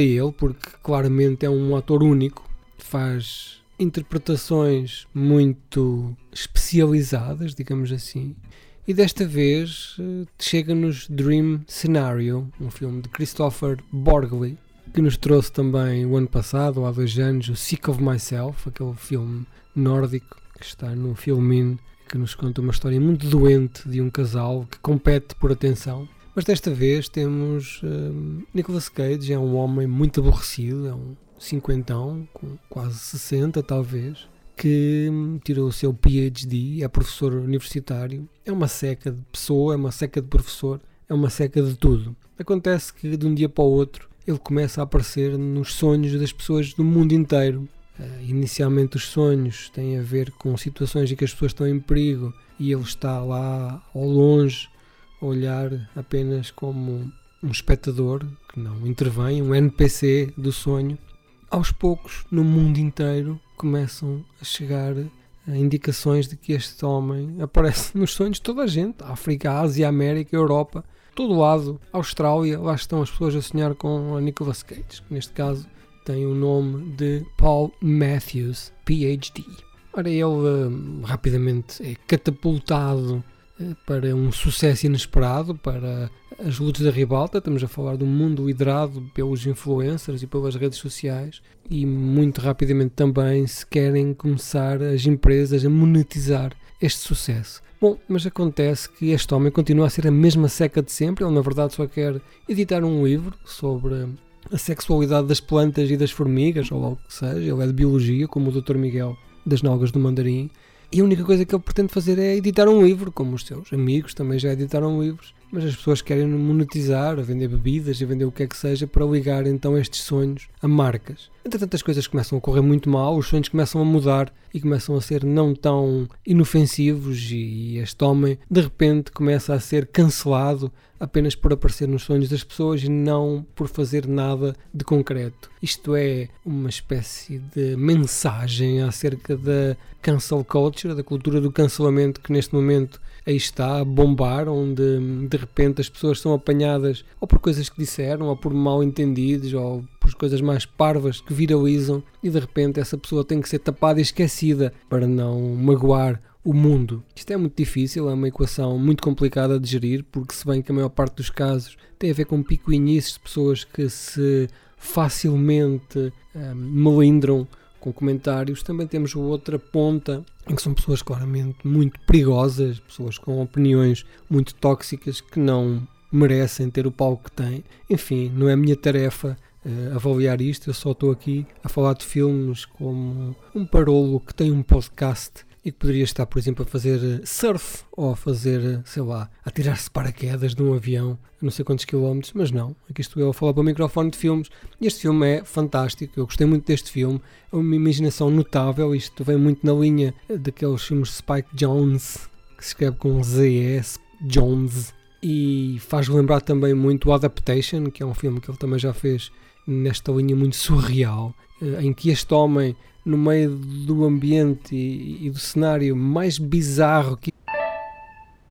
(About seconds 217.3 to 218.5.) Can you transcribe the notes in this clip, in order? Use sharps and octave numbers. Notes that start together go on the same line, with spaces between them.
A5
D5
E5
A5